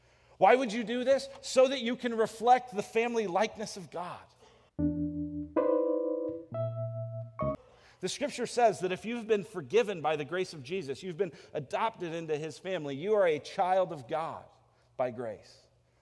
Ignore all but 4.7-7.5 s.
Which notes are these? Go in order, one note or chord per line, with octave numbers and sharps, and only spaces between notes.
E2 D4
D#4 E4 B4 C5 D5
A#2 E5
C#2 D#5 C#6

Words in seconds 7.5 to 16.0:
The scripture says that if you've been forgiven by the grace of Jesus, you've been adopted into his family, you are a child of God by grace.